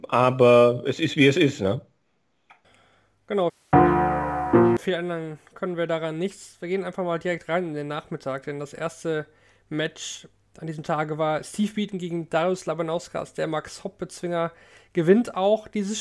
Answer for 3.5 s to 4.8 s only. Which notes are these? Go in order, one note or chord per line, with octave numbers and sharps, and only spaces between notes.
D2 D3 F3
A#2 F3